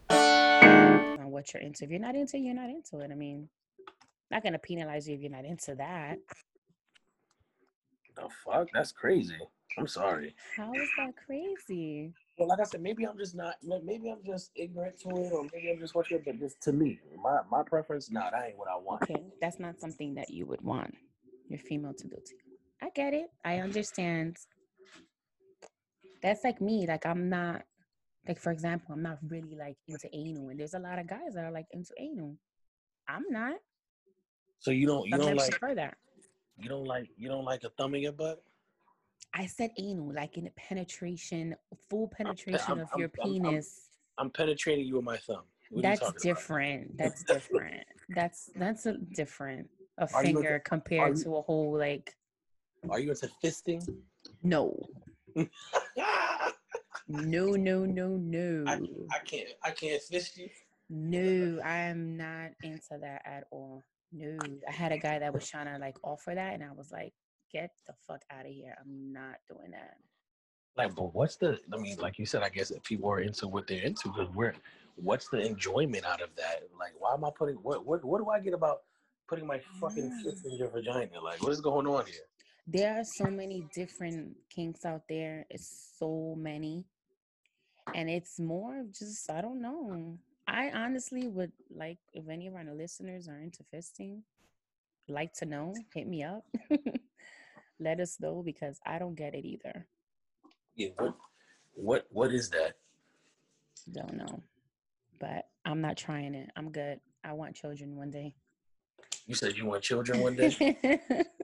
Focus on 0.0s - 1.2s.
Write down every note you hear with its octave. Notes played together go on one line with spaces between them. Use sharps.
A3 D4 F#5
A#2 D#3 G#3 C#7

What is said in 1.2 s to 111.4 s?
on what you're into. If you're not into, you're not into it. I mean, not gonna penalize you if you're not into that. The fuck? That's crazy. I'm sorry. How is that crazy? Well, like I said, maybe I'm just not. Maybe I'm just ignorant to it, or maybe I'm just watching. But just to me, my my preference, nah, that ain't what I want. Okay, that's not something that you would want your female to do to you. I get it. I understand. That's like me. Like I'm not. Like for example, I'm not really like into anal, and there's a lot of guys that are like into anal. I'm not. So you don't you don't like that. You don't like you don't like a thumb in your butt. I said anal, like in penetration, full penetration I'm, of I'm, your I'm, penis. I'm, penetrating you with my thumb. What that's different. That's different. that's that's a different a are finger into, compared you, to a whole like. Are you into fisting? No. no, no, no, no. I, I can't. I can't fist you. No, I am not into that at all. No, I had a guy that was trying to like offer that, and I was like, get the fuck out of here. I'm not doing that. Like, but what's the? I mean, like you said, I guess if people are into what they're into, because we're, what's the enjoyment out of that? Like, why am I putting? What what what do I get about putting my fucking fist in your vagina? Like, what is going on here? There are so many different kinks out there. It's so many, and it's more just I don't know. I honestly would like if any of our listeners are into fisting, like to know, hit me up. let us know because I don't get it either. Yeah, what what what is that? Don't know. But I'm not trying it. I'm good. I want children one day. You said you want children one day?